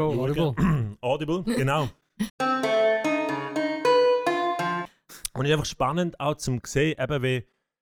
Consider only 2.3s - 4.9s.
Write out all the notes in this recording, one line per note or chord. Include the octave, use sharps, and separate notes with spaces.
C4
A3
D#4
C#3
D#4
B4
F4
F3